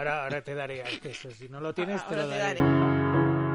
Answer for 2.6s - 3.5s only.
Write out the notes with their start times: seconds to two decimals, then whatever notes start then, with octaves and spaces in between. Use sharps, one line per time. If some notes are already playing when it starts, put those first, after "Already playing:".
Already playing: F#2 C#3 E3 C#4
2.82 F#2
3.13 C#3 E3 C#4